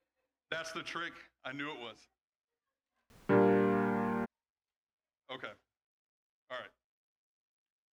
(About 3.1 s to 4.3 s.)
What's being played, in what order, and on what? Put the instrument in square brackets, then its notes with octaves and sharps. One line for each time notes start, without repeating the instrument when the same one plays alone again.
[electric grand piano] A#2 G3 A#3 D4